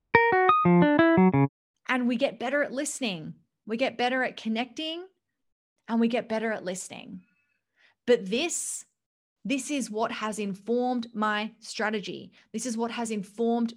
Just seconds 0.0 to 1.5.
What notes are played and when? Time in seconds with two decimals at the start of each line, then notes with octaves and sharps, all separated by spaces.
0.15 A#4
0.32 F#4
0.49 D#6
0.65 F3
0.82 D4
0.99 E4
1.17 F#3
1.34 C#3